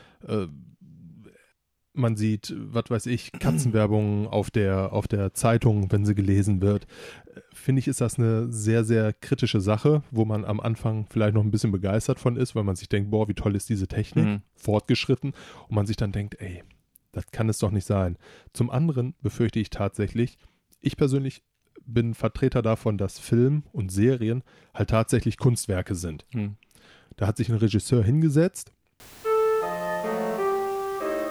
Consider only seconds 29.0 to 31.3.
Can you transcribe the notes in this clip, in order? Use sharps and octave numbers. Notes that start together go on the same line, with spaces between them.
A4
F3 D#5 A5
F3 F#3 G#3 A3
G4
A3 D#4 E4 C5 C#5 D#5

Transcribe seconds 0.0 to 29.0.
Äh, man sieht, was weiß ich, Katzenwerbung auf der, auf der Zeitung, wenn sie gelesen wird. Finde ich, ist das eine sehr, sehr kritische Sache, wo man am Anfang vielleicht noch ein bisschen begeistert von ist, weil man sich denkt, boah, wie toll ist diese Technik, Hm. fortgeschritten, und man sich dann denkt, ey, das kann es doch nicht sein. Zum anderen befürchte ich tatsächlich, ich persönlich bin Vertreter davon, dass Film und Serien halt tatsächlich Kunstwerke sind. Hm. Da hat sich ein Regisseur hingesetzt